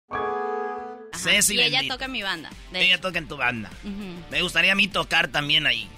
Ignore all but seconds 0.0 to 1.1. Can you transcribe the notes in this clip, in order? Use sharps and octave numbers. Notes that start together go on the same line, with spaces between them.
A3 B3 G#4 A4 C#6 D6 G#6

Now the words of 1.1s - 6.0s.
ajá. Ceci y ella toca en mi banda. de Ella hecho. toca en tu banda. Me gustaría a mí tocar también ahí.